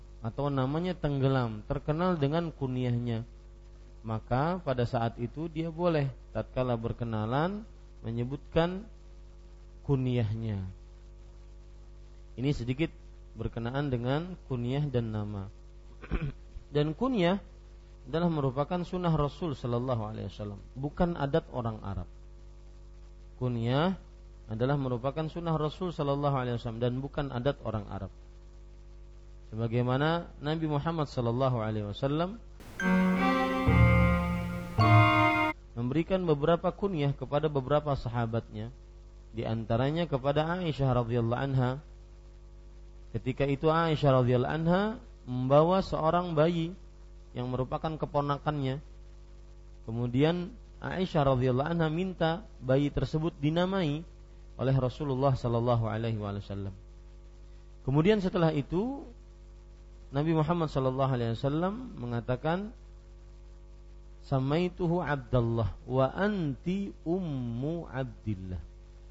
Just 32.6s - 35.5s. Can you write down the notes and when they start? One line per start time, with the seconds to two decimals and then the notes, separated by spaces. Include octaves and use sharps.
32.80 F#3 A#3 G6
33.16 C4 G4
33.67 D2 A#2 F3
34.78 A2 D#4 F4 F5 C#6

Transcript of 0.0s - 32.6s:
atau namanya tenggelam terkenal dengan kunyahnya. Maka pada saat itu dia boleh tatkala berkenalan menyebutkan kunyahnya. Ini sedikit berkenaan dengan kunyah dan nama. dan kunyah adalah merupakan sunnah Rasul Shallallahu Alaihi Wasallam, bukan adat orang Arab. Kunyah adalah merupakan sunnah Rasul Shallallahu Alaihi Wasallam dan bukan adat orang Arab. Sebagaimana Nabi Muhammad Shallallahu Alaihi Wasallam